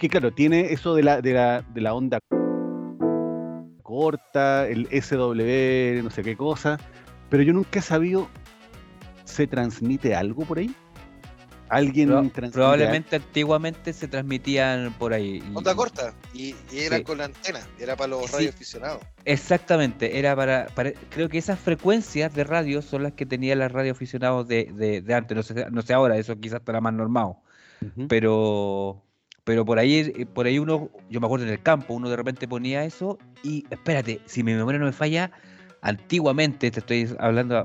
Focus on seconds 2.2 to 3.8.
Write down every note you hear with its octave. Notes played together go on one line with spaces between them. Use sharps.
F3 B3 D4 A4 C5
E3 B3 E4 A4